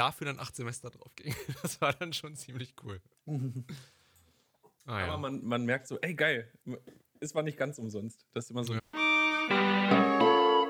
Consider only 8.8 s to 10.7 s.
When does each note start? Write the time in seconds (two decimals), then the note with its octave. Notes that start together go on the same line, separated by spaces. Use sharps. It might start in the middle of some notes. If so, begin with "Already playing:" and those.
8.94 D#4 D6
9.51 G3 B3 G4
9.91 G#3 C#4 A#4 C#5
10.21 F4 A4 B5